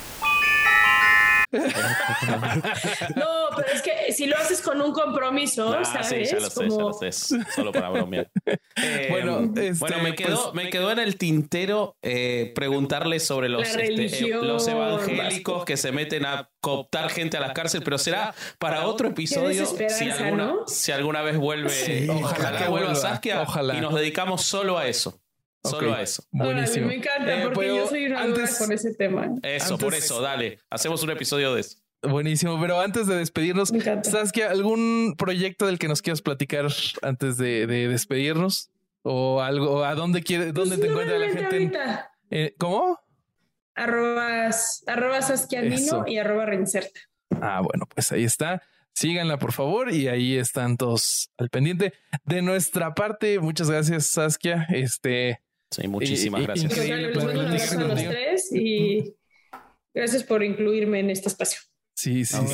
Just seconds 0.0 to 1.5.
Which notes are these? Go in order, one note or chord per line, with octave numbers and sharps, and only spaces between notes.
A5 D6 D#7 F#7
A6 C#7 D7 E7
G#5 E6 A#6 B6
C6 D7 F7
F#6 A6 A#6 C7
D#7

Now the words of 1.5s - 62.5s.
no, pero es que si lo haces con un compromiso, ah, ¿sabes? Sí, ya lo sé, ya lo sé. Solo para bromear. Eh, bueno, este, bueno, me quedó, pues, me quedó en el tintero eh, preguntarle sobre los, este, los evangélicos que se meten a cooptar gente a la cárcel, pero será para otro episodio si alguna, si alguna vez vuelve. ojalá, que vuelva Saskia y nos dedicamos solo a eso. Solo a eso. Buenísimo. me encanta eh, porque yo soy una antes, con ese tema. Eso, por eso, dale. Hacemos un episodio de eso. Buenísimo, pero antes de despedirnos, ¿sabes que algún proyecto del que nos quieras platicar antes de, despedirnos? ¿O algo? ¿A dónde quiere, dónde pues te encuentra la gente? Eh, ¿Cómo? Arrobas, arroba Saskianino y arroba Reinserta. Ah, bueno, pues ahí está. Síganla, por favor, y ahí están todos al pendiente. De nuestra parte, muchas gracias, Saskia. Este, Sí, muchísimas gracias. y gracias por incluirme en este espacio. Sí, sí,